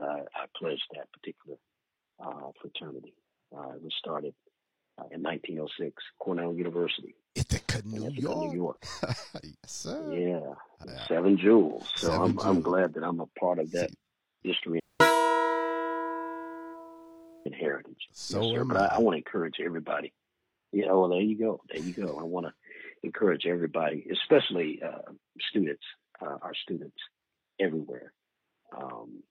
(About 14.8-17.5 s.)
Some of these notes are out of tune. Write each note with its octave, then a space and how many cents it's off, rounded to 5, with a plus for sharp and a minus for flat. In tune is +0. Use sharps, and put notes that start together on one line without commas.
E4 +0 A#4 +35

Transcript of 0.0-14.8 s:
I, I pledged that particular uh, fraternity. it was started uh, in 1906, Cornell University. Ithaca, New Ithaca, York. New York. yes, sir. Yeah, Yeah. seven jewels. So Seven I'm, I'm glad that I'm a part of that history